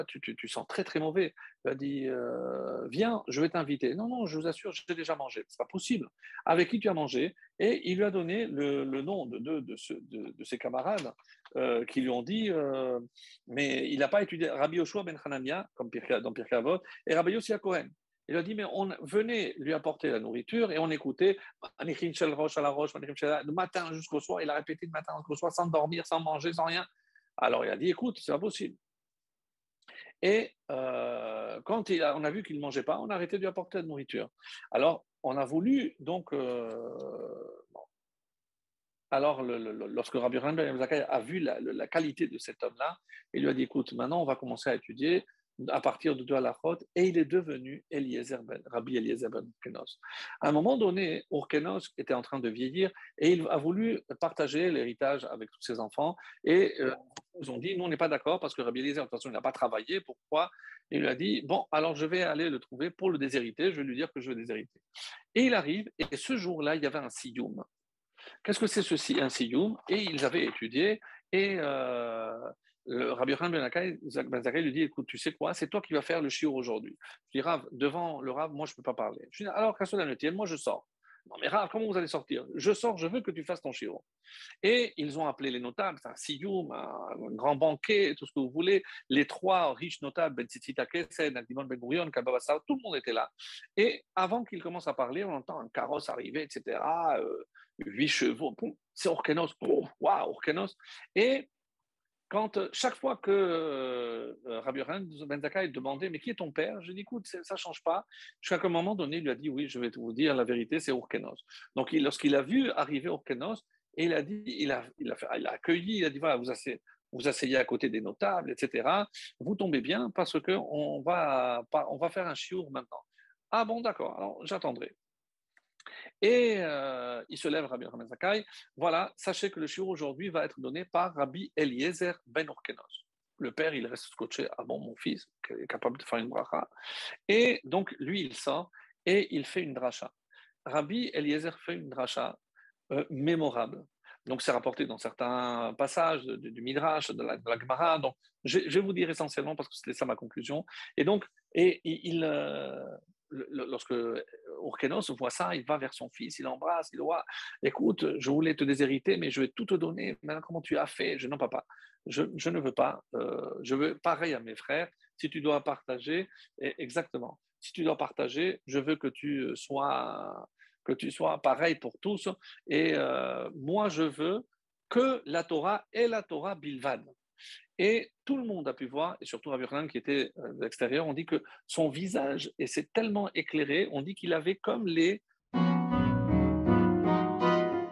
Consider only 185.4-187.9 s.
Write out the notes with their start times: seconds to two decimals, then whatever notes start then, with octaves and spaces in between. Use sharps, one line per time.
185.54 F3 A#3 B3 C#4 F#4
185.91 A#1 G#2 F#3 B3 C#4
186.28 D#2 C#3 F#3 D#4
186.66 G#2 F#3 B3 F4
187.03 F3 G#3 D#4 F#4
187.40 F3 B3 F4 B4 D#5
187.72 F4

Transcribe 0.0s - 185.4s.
Tu, sens très très mauvais. Il a dit viens, je vais t'inviter. Non, non, je vous assure, j'ai déjà mangé. C'est pas possible. Avec qui tu as mangé? Et il lui a donné le, nom de deux de, ses camarades qui lui ont dit mais il n'a pas étudié Rabbi Yoshua ben Hanania, comme dans et Rabbi Yossi Cohen. Il a dit, mais on venait lui apporter la nourriture et on écoutait le matin jusqu'au soir. Il a répété le matin jusqu'au soir sans dormir, sans manger, sans rien. Alors il a dit, écoute, c'est pas possible. Et euh, quand il a, on a vu qu'il ne mangeait pas, on a arrêté de lui apporter la nourriture. Alors on a voulu, donc, euh, alors lorsque Rabbi Ben a vu la, la qualité de cet homme-là, il lui a dit, écoute, maintenant on va commencer à étudier à partir de deux Alachot, et il est devenu Eliezer ben, Rabbi Eliezer ben Urkenos. À un moment donné, Urkenos était en train de vieillir et il a voulu partager l'héritage avec tous ses enfants. Et euh, ils ont dit, nous, on n'est pas d'accord parce que Rabbi Eliezer, de toute façon, il n'a pas travaillé. Pourquoi? Il lui a dit, bon, alors je vais aller le trouver pour le déshériter, je vais lui dire que je veux déshériter. Et il arrive, et ce jour-là, il y avait un siyum. Qu'est-ce que c'est ceci, un siyum Et ils avaient étudié, et euh, le Rabbi Yochanan Ben Zakkai lui dit Écoute, tu sais quoi, c'est toi qui vas faire le shiur aujourd'hui. Je dis devant le Rav, moi je ne peux pas parler. Je dis Alors, tienne, moi je sors. Non, mais Rav, comment vous allez sortir? Je sors, je veux que tu fasses ton shiur. Et ils ont appelé les notables, un siyum, un, grand banquet, tout ce que vous voulez. Les trois riches notables, Ben Tzitzit Akesen, Adimon Ben Gurion, Kababasa, tout le monde était là. Et avant qu'ils commencent à parler, on entend un carrosse arriver, etc. Euh, huit chevaux, c'est Orkenos, waouh, Orkenos. Et quand euh, chaque fois que euh, Rabbi Ben Zakkai demandait mais qui est ton père, je dis écoute ça change pas. Jusqu'à un moment donné, il lui a dit oui, je vais vous dire la vérité, c'est Urkenos. Donc lorsqu'il a vu arriver Urkenos, il a dit, il a, il a, il a accueilli, il a dit voilà, vous asseyez, vous asseyez à côté des notables, etc. Vous tombez bien parce que on va, on va faire un chiour maintenant. Ah bon, d'accord, alors j'attendrai. Et euh, il se lève, Rabbi Yochanan Zakai. Voilà, sachez que le shiur aujourd'hui va être donné par Rabbi Eliezer ben Orkenos. Le père, il reste scotché. Ah bon, mon fils, qui est capable de faire une bracha. Et donc, lui, il sort et il fait une dracha. Rabbi Eliezer fait une dracha euh, mémorable. Donc, c'est rapporté dans certains passages du, Midrash, de la, Gemara. Donc, je, vais vous dire essentiellement parce que c'était ça ma conclusion. Et donc, et, il, euh, lorsque Urkenos voit ça, il va vers son fils, il l'embrasse, il voit Écoute, je voulais te déshériter, mais je vais tout te donner. Maintenant, comment tu as fait? Je non, papa, je, je ne veux pas. Euh, je veux pareil à mes frères. Si tu dois partager, exactement. Si tu dois partager, je veux que tu sois que tu sois pareil pour tous. Et euh, moi, je veux que la Torah est la Torah bilvad. Et tout le monde a pu voir, et surtout Rabbi qui était euh, de l'extérieur, on dit que son visage, et tellement éclairé, on dit qu'il avait comme les,